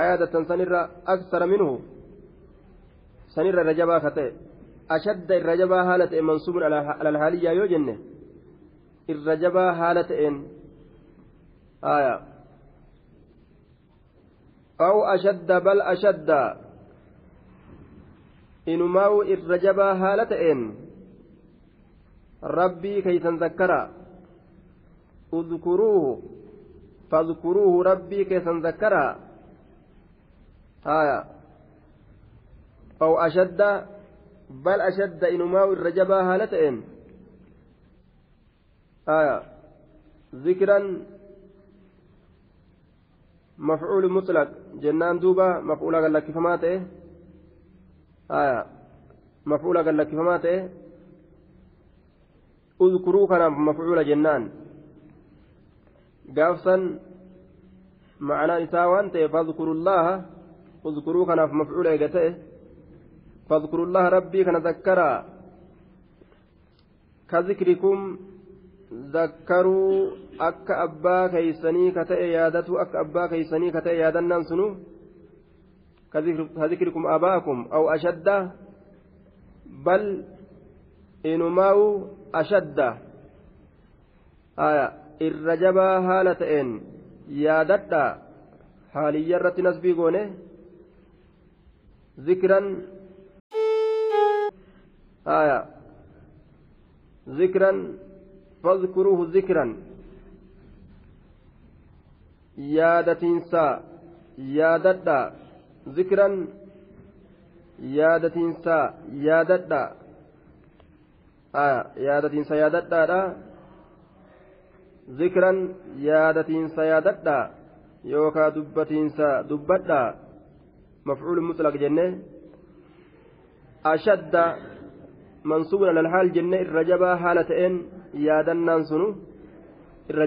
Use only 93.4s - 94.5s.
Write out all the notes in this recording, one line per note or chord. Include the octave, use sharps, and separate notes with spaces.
A4
G#4